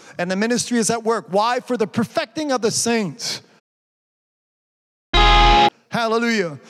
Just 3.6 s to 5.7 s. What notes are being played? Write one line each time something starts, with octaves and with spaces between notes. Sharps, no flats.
E1 F4 G#4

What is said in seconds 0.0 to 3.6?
and the ministry is at work. Why? For the perfecting of the saints.